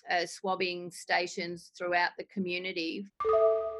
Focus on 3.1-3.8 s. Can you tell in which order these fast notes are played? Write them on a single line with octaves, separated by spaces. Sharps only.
D6 A4 D#6 E5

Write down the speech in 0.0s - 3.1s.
uh, swabbing stations throughout the community